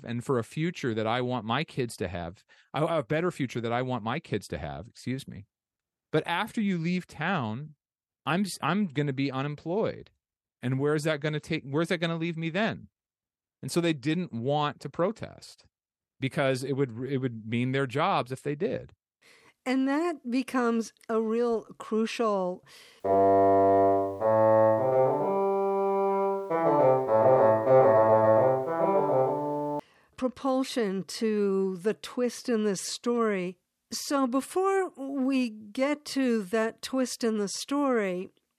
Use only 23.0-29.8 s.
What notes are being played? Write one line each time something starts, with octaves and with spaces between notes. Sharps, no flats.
G2
A2
C3
C3
D3
G3
E3
D3
C3
A2
C3
A2
C3
A2
A2
A2
A2
C3
E3
G3
D3
C3
D3